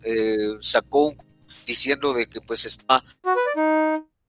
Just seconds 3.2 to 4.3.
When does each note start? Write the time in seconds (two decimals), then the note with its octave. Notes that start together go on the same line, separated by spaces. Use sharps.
3.26 F#4
3.36 B4
3.46 D5
3.56 D#4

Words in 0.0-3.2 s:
sacó diciendo de que pues está